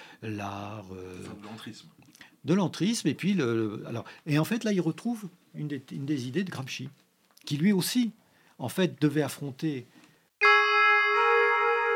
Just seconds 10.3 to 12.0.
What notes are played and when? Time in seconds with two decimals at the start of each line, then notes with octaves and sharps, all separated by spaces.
10.41 G#4 C#6 E6 G#6 C7 D#7
11.13 A#4